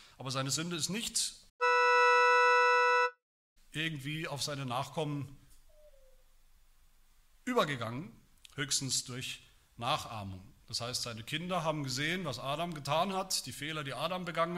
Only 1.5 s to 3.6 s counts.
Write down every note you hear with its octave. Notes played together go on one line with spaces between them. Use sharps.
B4 E6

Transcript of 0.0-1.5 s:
aber seine Sünde ist nicht